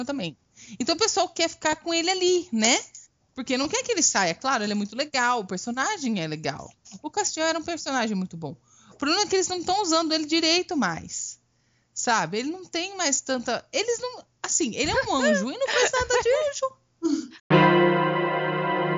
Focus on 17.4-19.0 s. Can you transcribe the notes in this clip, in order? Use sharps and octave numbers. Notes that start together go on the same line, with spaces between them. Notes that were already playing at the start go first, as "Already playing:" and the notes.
D#3 F#3 F4 C5 B5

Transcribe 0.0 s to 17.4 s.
também. Então o pessoal quer ficar com ele ali, né? Porque não quer que ele saia. Claro, ele é muito legal, o personagem é legal. O Castiel era um personagem muito bom. O problema é que eles não estão usando ele direito mais. Sabe? Ele não tem mais tanta. Eles não. Assim, ele é um anjo e não faz nada de anjo.